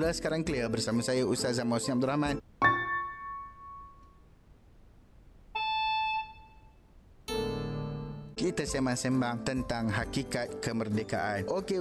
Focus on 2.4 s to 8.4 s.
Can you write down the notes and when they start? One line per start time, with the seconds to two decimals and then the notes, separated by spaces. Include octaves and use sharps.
2.62 C#6 A6
5.56 A5
7.28 G1 A2 D3 G#3 B3 A4 A#4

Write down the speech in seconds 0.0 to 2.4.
bila sekarang clear. Bersama saya Ustaz Ahmad Abdul Rahman.